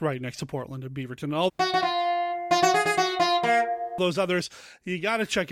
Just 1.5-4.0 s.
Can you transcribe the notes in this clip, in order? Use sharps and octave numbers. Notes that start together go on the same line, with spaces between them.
F#4
F#4
F4
F4
F#4
G#4
G#4
F#4
F4
A#3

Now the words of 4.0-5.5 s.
those others, you gotta check